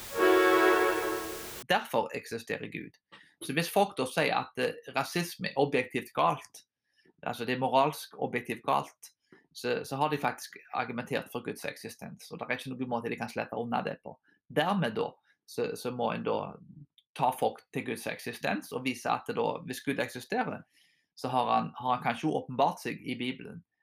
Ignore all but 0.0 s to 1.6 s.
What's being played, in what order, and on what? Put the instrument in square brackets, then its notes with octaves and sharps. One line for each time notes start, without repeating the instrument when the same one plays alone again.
[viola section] E4 F#4 A4 A#4 C#5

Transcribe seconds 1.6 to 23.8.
Derfor eksisterer Gud. Så Hvis folk da sier at uh, rasisme er objektivt galt, altså det er moralsk objektivt galt, så, så, har de faktisk argumentert for Guds eksistens. og Det er ikke noen måte de kan slippe unna det på. Dermed da, så, så må en da ta folk til Guds eksistens og vise at da, hvis Gud eksisterer, så har han, har han kanskje åpenbart seg i Bibelen.